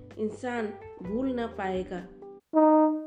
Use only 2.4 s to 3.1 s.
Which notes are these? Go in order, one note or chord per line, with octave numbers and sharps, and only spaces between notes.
D#4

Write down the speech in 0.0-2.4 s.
इंसान भूल ना पाएगा।